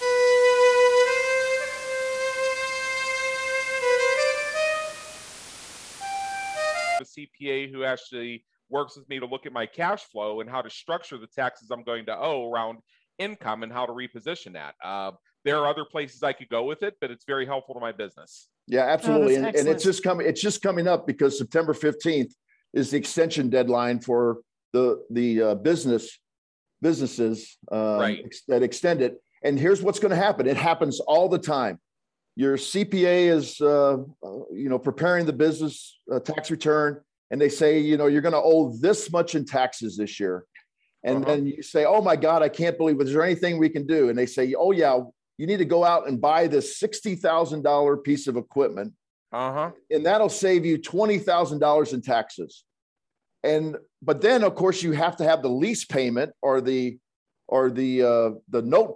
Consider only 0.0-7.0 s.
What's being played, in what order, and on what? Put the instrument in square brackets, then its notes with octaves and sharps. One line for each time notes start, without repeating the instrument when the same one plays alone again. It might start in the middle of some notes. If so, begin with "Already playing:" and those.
Already playing: [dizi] B4
C5
D5
C5
B4
C5
D5
D5
D#5
G5
D#5
F5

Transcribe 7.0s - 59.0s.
a CPA who actually works with me to look at my cash flow and how to structure the taxes I'm going to owe around income and how to reposition that. Uh, there are other places I could go with it, but it's very helpful to my business. Yeah, absolutely. Oh, and, and, it's just coming, it's just coming up because September 15th is the extension deadline for the, the uh, business businesses uh, right. ex- that extend it. And here's what's going to happen. It happens all the time. Your CPA is, uh, uh, you know, preparing the business uh, tax return, and they say, you know, you're going to owe this much in taxes this year. And uh-huh. then you say, Oh my God, I can't believe it. Is there anything we can do? And they say, Oh, yeah, you need to go out and buy this $60,000 piece of equipment. Uh-huh. And that'll save you $20,000 in taxes. And but then of course you have to have the lease payment or the or the uh, the note